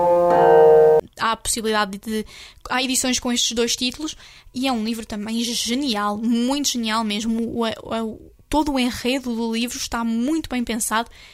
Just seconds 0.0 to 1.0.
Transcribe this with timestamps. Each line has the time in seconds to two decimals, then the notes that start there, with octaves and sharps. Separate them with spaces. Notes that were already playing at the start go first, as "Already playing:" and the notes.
Already playing: F3
0.30 D#3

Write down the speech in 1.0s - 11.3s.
há a possibilidade de... Há edições com estes dois títulos, e é um livro também genial, muito genial mesmo. O, o, todo o enredo do livro está muito bem pensado